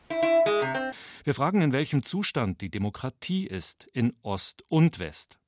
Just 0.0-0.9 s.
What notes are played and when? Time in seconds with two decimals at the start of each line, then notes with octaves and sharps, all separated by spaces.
0.10 E4
0.23 E4
0.46 G#3
0.62 C3
0.75 C4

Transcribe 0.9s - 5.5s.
Wir fragen, in welchem Zustand die Demokratie ist in Ost und West.